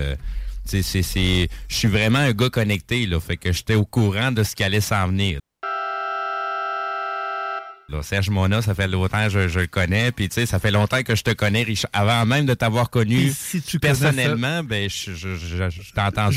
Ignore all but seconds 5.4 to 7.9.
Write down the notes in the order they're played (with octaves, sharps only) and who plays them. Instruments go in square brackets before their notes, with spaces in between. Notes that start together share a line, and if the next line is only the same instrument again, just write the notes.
[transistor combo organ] G4 E5 F5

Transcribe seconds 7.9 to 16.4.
Là. Serge Mona, ça fait longtemps que je, je le connais, puis tu sais, ça fait longtemps que je te connais, Richard. Avant même de t'avoir connu si tu personnellement, ben, je, je, je- je t'ai entendu